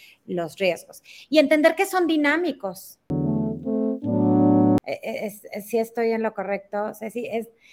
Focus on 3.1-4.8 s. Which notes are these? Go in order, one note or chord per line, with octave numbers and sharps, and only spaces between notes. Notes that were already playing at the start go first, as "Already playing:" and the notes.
Already playing: E2 D3 F#3
A3
A3 C4
A2 F#3 B3 D4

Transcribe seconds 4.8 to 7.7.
E, e, si estoy en lo correcto, es,